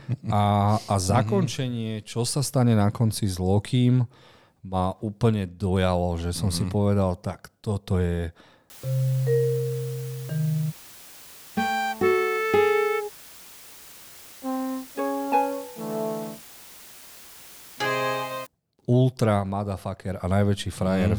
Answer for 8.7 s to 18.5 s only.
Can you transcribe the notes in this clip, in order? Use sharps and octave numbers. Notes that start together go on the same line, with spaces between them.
C3
A#4
D#3
A3 G5
F#4 A4
G#4
C4
C#4 G#4 C#5
B4 G#5 A5
D3 E3 A3
C3 G#4 C5 D5 D#5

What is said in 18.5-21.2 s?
ultra motherfucker a najväčší frajer mm.